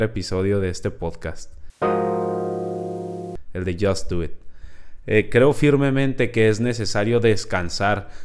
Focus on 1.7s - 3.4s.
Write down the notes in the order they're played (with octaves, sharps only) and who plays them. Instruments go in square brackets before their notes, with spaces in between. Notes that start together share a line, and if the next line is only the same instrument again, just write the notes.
[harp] G#2 F3 F#4 A#4 D#5 D#6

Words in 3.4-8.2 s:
el de Just Do It. Eh, creo firmemente que es necesario descansar